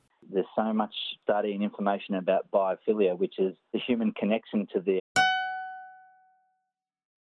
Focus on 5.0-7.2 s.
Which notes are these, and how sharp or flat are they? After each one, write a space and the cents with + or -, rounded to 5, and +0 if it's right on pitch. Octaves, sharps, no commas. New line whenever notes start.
F#5 +25